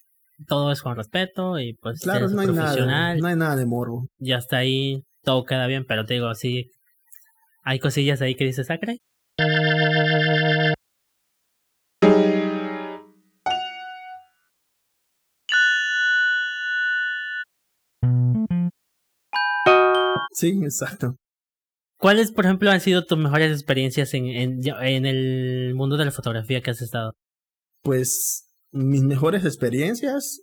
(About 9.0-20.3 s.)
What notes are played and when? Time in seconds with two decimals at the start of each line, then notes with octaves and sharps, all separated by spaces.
9.39 D#3 F5 G6 A6
12.02 F#3 G3 D#4 G#4
13.46 F#5 F7
15.49 F#6 A6 F7 F#7
18.03 B2
18.34 A3
18.50 F3
19.33 G#5 B5 G6
19.66 F#4 D#5 C#6 F6
19.95 G7